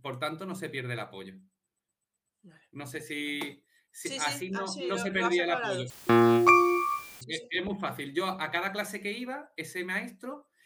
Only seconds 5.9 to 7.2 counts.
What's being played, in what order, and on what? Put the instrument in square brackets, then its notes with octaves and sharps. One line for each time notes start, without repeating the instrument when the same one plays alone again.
[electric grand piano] A#2 [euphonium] F4
[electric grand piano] C#6 D6 D7